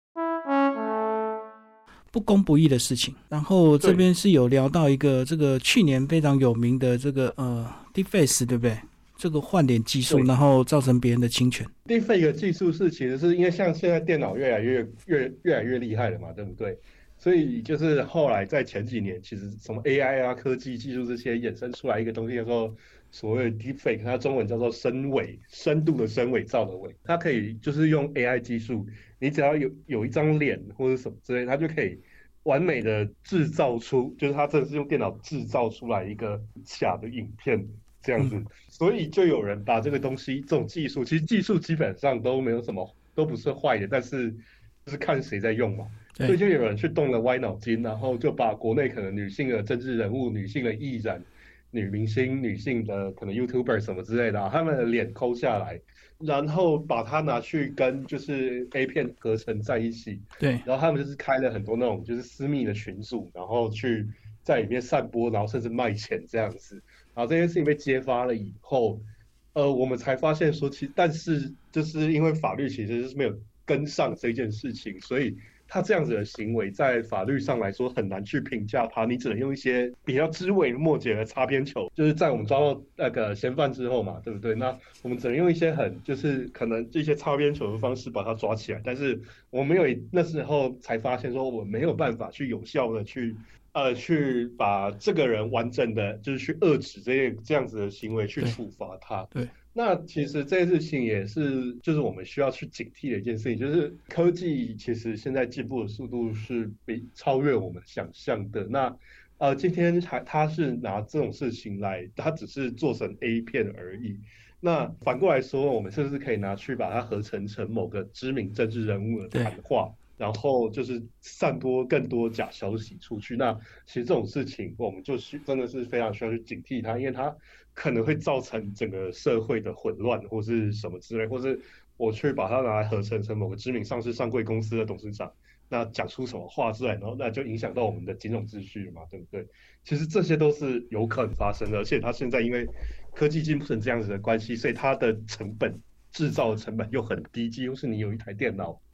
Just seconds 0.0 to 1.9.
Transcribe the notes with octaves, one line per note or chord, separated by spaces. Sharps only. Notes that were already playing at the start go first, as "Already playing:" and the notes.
E4
C#4
A3